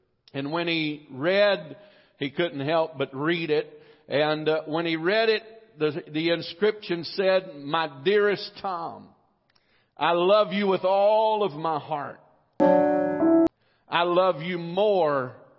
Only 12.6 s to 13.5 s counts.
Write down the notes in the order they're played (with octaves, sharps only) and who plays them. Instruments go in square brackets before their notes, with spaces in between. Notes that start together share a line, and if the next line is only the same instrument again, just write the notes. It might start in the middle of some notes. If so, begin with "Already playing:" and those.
Already playing: [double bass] F#3 [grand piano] D4
[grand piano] E4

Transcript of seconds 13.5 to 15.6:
I love you more